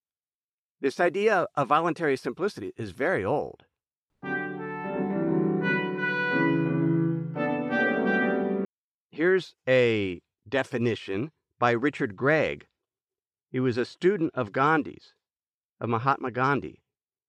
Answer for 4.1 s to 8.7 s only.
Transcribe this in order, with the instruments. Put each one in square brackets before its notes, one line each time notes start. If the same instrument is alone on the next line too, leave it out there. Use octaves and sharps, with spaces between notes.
[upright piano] D3 F#3 [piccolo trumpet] G4
[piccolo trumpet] A4
[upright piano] G3
D3 F#3
E3 G3
D3 F#3
[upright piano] D3 F#3 [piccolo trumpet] B4
[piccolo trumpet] B4
[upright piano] C#3 E3
C#3 E3
[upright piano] B3 D4 [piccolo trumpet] A4
[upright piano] B3 D4 [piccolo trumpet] G4
[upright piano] A3 C#4
G3 B3
F#3 A3
[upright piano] G3 B3 [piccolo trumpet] G4
[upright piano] G3 B3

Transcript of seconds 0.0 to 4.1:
This idea of voluntary simplicity is very old.